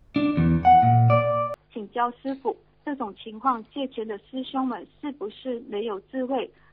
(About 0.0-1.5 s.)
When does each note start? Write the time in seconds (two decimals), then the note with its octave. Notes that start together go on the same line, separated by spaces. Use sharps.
0.16 D4
0.37 E2
0.65 F#5
0.82 A#2
1.10 D5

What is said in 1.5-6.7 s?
请教师傅，这种情况借钱的师兄们是不是没有智慧，